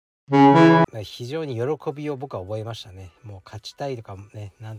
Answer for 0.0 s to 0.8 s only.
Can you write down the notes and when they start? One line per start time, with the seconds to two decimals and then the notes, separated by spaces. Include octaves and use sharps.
0.30 C#3
0.52 E3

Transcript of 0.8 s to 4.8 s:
非常に喜びを僕は覚えましたね。もう勝ちたいとかね